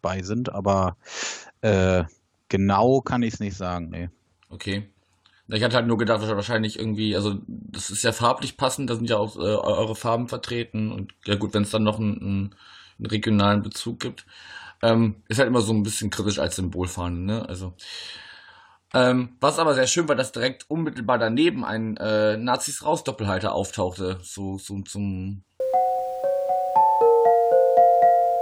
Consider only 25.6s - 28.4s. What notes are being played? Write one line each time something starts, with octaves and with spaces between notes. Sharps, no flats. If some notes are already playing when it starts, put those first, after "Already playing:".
Already playing: C5
F#5
F#5
C#5
F#5
A5
A#4
F5
C5
F5
F5